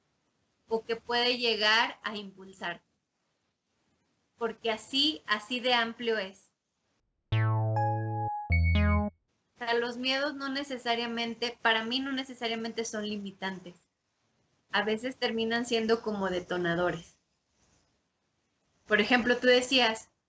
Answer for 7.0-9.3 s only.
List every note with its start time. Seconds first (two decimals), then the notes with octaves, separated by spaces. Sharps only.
7.32 A2
7.76 G#5
8.50 E2 C#7
8.75 G#3